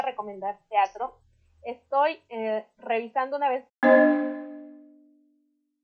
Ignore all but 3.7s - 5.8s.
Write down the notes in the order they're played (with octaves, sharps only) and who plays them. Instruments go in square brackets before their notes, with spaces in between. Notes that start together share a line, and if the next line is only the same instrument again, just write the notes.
[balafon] B3 D4 C5 D#5